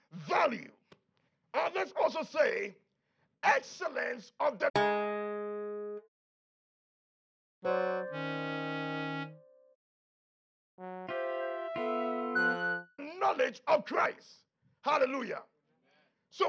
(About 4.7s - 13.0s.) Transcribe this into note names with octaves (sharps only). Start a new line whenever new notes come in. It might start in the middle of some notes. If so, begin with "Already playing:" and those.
G#3
F#3 C5 D5
D#3 C#4
F#3
F4 G4 C5 E5
B3 F4 A4
F3 F#6